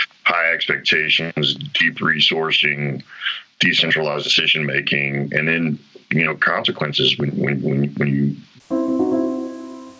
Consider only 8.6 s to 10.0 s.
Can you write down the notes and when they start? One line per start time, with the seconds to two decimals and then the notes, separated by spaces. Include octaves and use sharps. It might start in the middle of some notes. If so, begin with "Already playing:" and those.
8.70 C4 E4
8.88 C4 E4
8.99 D#4 F#4
9.11 C4 E4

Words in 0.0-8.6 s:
high expectations, deep resourcing, decentralized decision making, and then you know consequences when when when, when you